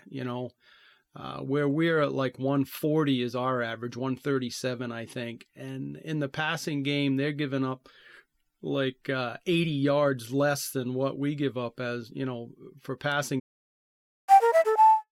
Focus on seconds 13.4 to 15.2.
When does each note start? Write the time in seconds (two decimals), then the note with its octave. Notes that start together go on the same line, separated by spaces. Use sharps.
14.29 G5
14.41 A#4
14.53 E5
14.65 A4
14.77 A5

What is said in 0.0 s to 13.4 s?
You know, uh, where we're at like one forty is our average, one thirty seven I think, and in the passing game they're giving up like uh, 80 yards less than what we give up as you know for passing